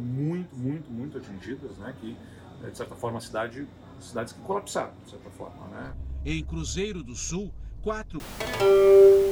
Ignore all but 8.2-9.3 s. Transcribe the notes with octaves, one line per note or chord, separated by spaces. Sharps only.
A3
B3
A2
G3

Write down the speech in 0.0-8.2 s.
muito, muito, muito atingidas, né? Que, eh, de certa forma, a cidade, cidades que colapsaram, de certa forma, né? Em Cruzeiro do Sul, quatro